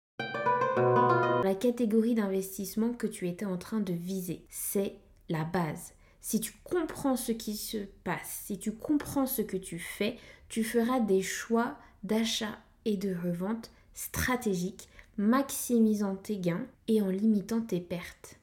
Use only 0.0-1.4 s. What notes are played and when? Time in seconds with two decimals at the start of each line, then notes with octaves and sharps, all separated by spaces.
0.19 G5
0.34 D5
0.46 B4
0.61 C5
0.77 B2
0.96 B3
1.09 F4
1.23 D#5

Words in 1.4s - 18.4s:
la catégorie d'investissement que tu étais en train de viser. C'est la base. Si tu comprends ce qui se passe, si tu comprends ce que tu fais, tu feras des choix d'achat et de revente stratégiques maximisant tes gains et en limitant tes pertes.